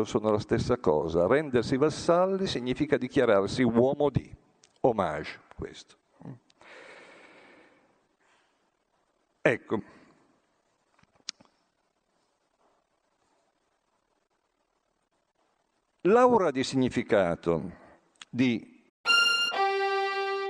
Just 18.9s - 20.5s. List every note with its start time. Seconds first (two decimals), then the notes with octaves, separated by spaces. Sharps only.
19.08 F6
19.56 G4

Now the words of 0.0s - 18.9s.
sono la stessa cosa. Rendersi vassalli significa dichiararsi uomo di. Omage, questo. Ecco, l'aura di significato di